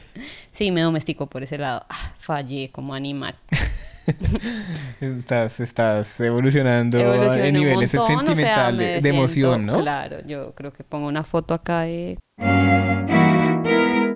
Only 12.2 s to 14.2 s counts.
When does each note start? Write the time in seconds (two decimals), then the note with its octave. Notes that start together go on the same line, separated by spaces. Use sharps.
12.41 G2 F#3 A#3 C#4 F5
13.09 E3 G3 A#3 D#4 E4 F#4
13.65 G#3 B3 E4 A#4